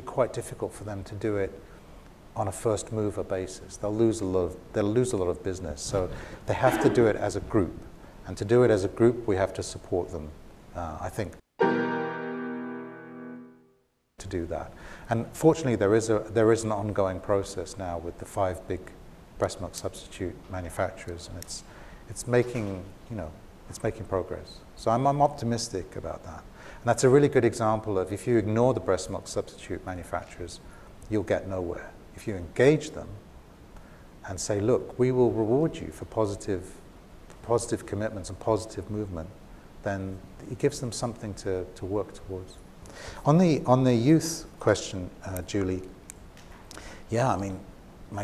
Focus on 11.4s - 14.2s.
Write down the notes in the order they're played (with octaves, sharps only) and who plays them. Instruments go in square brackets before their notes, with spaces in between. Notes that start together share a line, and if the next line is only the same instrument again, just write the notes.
[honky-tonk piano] B2 E3 G4 A#4 A#5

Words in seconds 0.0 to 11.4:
quite difficult for them to do it on a first mover basis. They'll lose a lot of, they'll lose a lot of business. So they have to do it as a group. And to do it as a group, we have to support them, uh, I think,